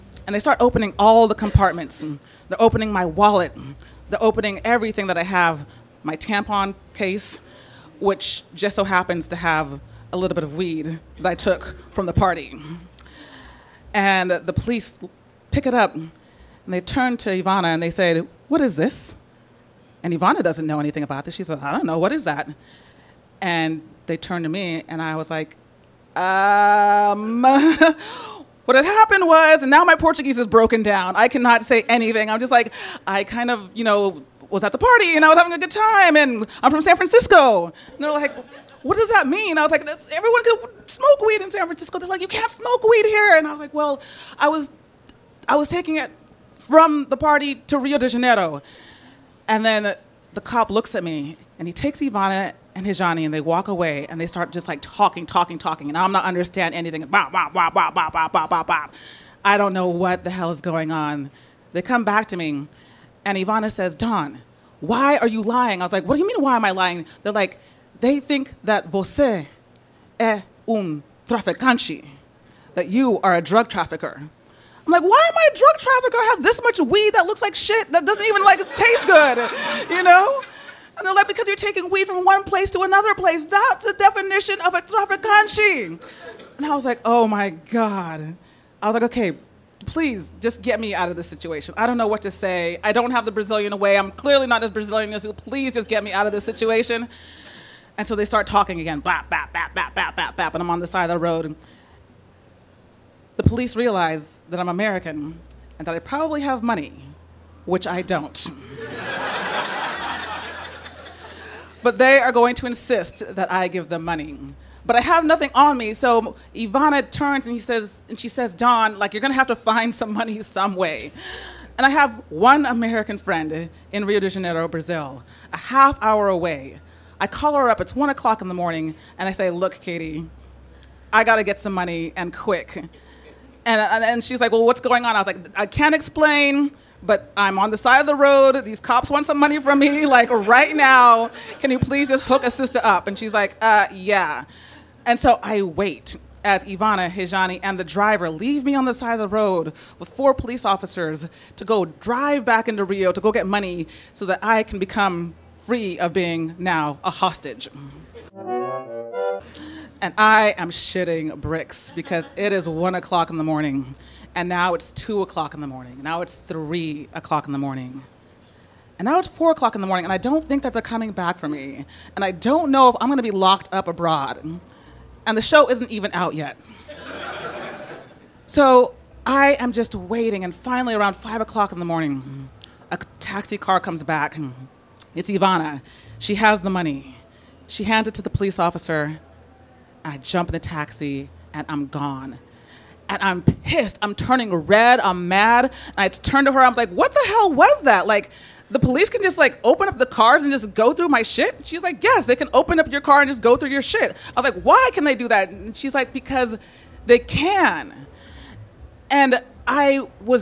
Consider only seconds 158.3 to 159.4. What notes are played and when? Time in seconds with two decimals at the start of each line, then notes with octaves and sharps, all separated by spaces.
158.32 A2 G3
158.45 B3 F#4
158.59 C3 C#5
158.81 A#2
159.13 G3 B4 F5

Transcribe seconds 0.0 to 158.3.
and they start opening all the compartments. They're opening my wallet. They're opening everything that I have, my tampon case, which just so happens to have a little bit of weed that I took from the party. And the police pick it up, and they turn to Ivana and they say, what is this? And Ivana doesn't know anything about this. She says, I don't know, what is that? And they turned to me, and I was like, um, what had happened was, and now my Portuguese is broken down. I cannot say anything. I'm just like, I kind of, you know, was at the party and I was having a good time, and I'm from San Francisco. And they're like, what does that mean? I was like, everyone could smoke weed in San Francisco. They're like, you can't smoke weed here. And I was like, well, I was, I was taking it from the party to Rio de Janeiro. And then the cop looks at me and he takes Ivana and Hijani and they walk away and they start just like talking, talking, talking. And I'm not understanding anything. Bah, bah, bah, bah, bah, bah, bah, bah. I don't know what the hell is going on. They come back to me and Ivana says, Dawn, why are you lying? I was like, what do you mean, why am I lying? They're like, they think that você é um traficante, that you are a drug trafficker. I'm like, why am I a drug trafficker? I have this much weed that looks like shit that doesn't even like taste good, you know? And they're like, because you're taking weed from one place to another place. That's the definition of a traficante. And I was like, oh my God. I was like, okay, please just get me out of this situation. I don't know what to say. I don't have the Brazilian away. I'm clearly not as Brazilian as you. Please just get me out of this situation. And so they start talking again, bap, bap, bap, bap, bap, bap, bap, and I'm on the side of the road. The police realize that I'm American and that I probably have money, which I don't. but they are going to insist that I give them money. But I have nothing on me, so Ivana turns and he says, and she says, Dawn, like you're gonna have to find some money some way. And I have one American friend in Rio de Janeiro, Brazil, a half hour away. I call her up, it's one o'clock in the morning, and I say, Look, Katie, I gotta get some money and quick. And, and, and she's like, Well, what's going on? I was like, I can't explain, but I'm on the side of the road. These cops want some money from me, like right now. Can you please just hook a sister up? And she's like, uh, Yeah. And so I wait as Ivana, Hijani, and the driver leave me on the side of the road with four police officers to go drive back into Rio to go get money so that I can become free of being now a hostage.